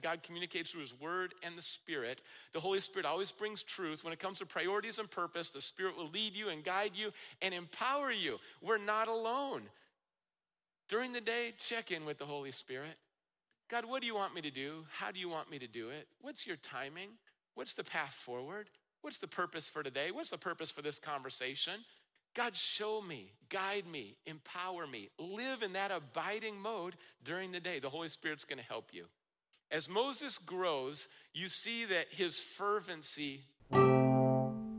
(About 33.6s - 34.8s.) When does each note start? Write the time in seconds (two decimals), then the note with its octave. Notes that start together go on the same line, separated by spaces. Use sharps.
33.73 C3 A3 G4 E5